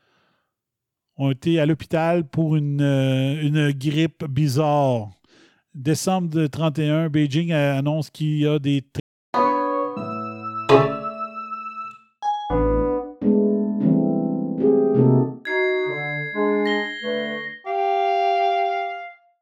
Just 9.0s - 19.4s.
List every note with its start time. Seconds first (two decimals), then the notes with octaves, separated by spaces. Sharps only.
9.34 B3 D4 B4 C#5
9.96 A2 E6
10.69 C#3 A3 C#4 C#5 D5 E5
12.22 G#5
12.50 A1 B3 D4
13.22 G#3 A3 B3 D4
13.80 E3 G3 A3 C4 D4
14.58 A3 C4 G4 G#4
14.94 C3 A3 A#3 D#4 F#4 A4
15.45 D#4 F#4 G#6 C7
15.87 D3
16.32 G#3 D4
16.66 A#6 G7
17.02 D3 A3 B4
17.66 G4 F5